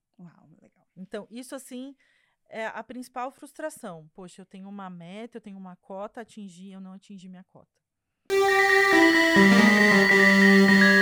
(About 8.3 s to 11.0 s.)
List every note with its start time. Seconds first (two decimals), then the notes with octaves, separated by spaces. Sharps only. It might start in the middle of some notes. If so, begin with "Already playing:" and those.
Already playing: G4
8.48 A#6
8.59 B6
8.69 A#6
8.81 B6
8.91 E4 A#6
9.02 B6
9.13 E4 A#6
9.24 B6
9.35 G3 A#6
9.45 B6
9.52 A#3
9.56 G#3 A#6
9.67 B6
9.77 G#3 A#6
9.88 G3 B6
9.99 A#6
10.09 G3 B6
10.19 A#6
10.30 B6
10.42 A#6
10.68 G3 A#6
10.81 G#6